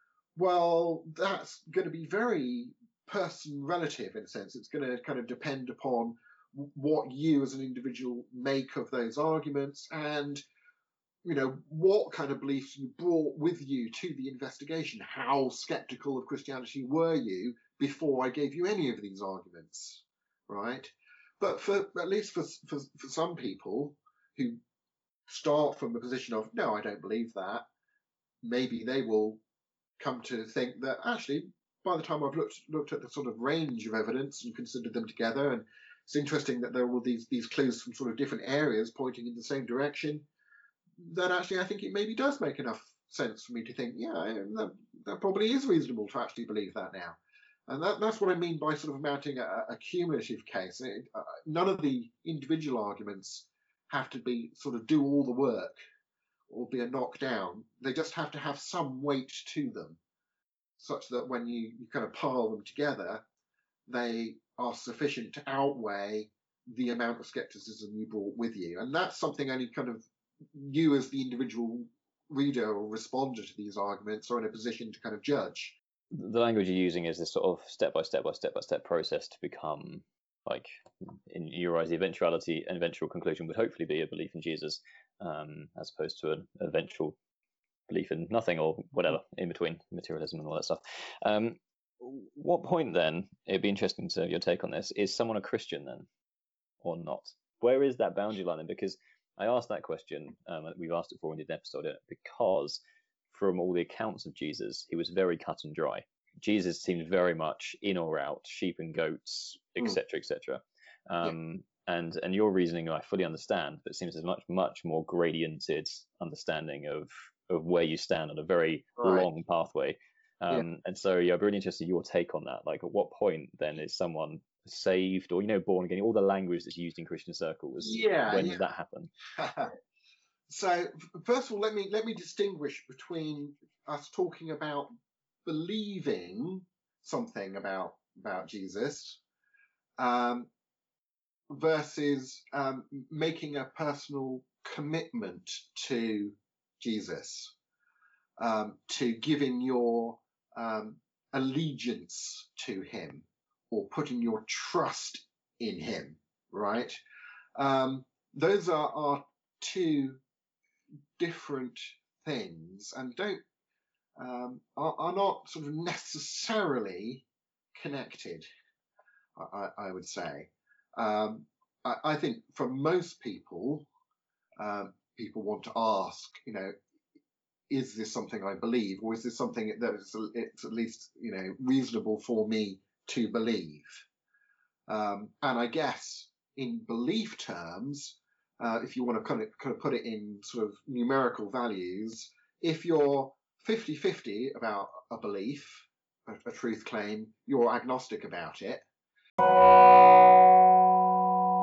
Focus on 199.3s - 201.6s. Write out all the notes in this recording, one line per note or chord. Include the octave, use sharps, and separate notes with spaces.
F#3 B4 F#5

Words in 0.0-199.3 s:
Well, that's going to be very person relative in a sense. It's going to kind of depend upon what you as an individual make of those arguments and you know what kind of beliefs you brought with you to the investigation how skeptical of christianity were you before i gave you any of these arguments right? But for at least for, for, for some people who start from the position of no, I don't believe that, maybe they will come to think that actually, by the time I've looked looked at the sort of range of evidence and considered them together, and it's interesting that there are all these these clues from sort of different areas pointing in the same direction. That actually, I think it maybe does make enough sense for me to think, yeah, that, that probably is reasonable to actually believe that now. And that, that's what I mean by sort of mounting a, a cumulative case. It, uh, none of the individual arguments have to be sort of do all the work or be a knockdown. They just have to have some weight to them, such that when you, you kind of pile them together, they are sufficient to outweigh the amount of skepticism you brought with you. And that's something only kind of you as the individual reader or responder to these arguments are in a position to kind of judge the language you're using is this sort of step by step by step by step process to become like in your eyes the eventuality and eventual conclusion would hopefully be a belief in jesus um, as opposed to an eventual belief in nothing or whatever in between materialism and all that stuff um, what point then it'd be interesting to have your take on this is someone a christian then or not where is that boundary line then because i asked that question um, we've asked it for in the episode because from all the accounts of Jesus, he was very cut and dry. Jesus seemed very much in or out, sheep and goats, etc., mm. etc. Um, yeah. And and your reasoning I fully understand, but it seems there's much much more gradiented understanding of of where you stand on a very right. long pathway. Um, yeah. And so, yeah, I'd be really interested in your take on that. Like, at what point then is someone saved or you know born again all the language that's used in christian circles Yeah, when yeah. did that happen so first of all, let me let me distinguish between us talking about believing something about about Jesus um, versus um, making a personal commitment to Jesus, um, to giving your um, allegiance to Him or putting your trust in Him. Right? Um, those are, are two different things and don't um, are, are not sort of necessarily connected. I, I would say. Um, I, I think for most people, um, people want to ask, you know, is this something I believe, or is this something that is it's at least you know reasonable for me to believe? Um, and I guess in belief terms, uh, if you want to kind of, kind of put it in sort of numerical values, if you're 50-50 about a belief, a, a truth claim, you're agnostic about it.